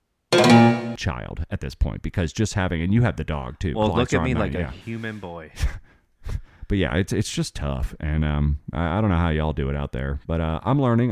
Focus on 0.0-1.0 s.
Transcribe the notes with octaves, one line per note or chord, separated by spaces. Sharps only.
F3
G#2
E2
A#2